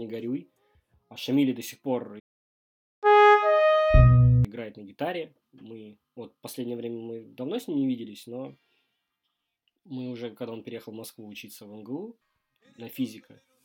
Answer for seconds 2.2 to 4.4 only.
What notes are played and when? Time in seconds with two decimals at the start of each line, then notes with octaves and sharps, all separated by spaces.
3.05 G#4
3.45 D#5
3.94 C#2 B2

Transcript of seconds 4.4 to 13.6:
играет на гитаре. Мы, вот, в последнее время мы давно с ним не виделись, но мы уже, когда он переехал в Москву учиться в МГУ на физика,